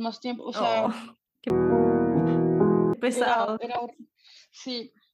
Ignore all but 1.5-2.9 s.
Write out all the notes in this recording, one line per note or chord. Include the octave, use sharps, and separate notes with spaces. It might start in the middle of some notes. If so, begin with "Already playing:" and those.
Already playing: E2 B2 E3 G3
A#3
E3
G#3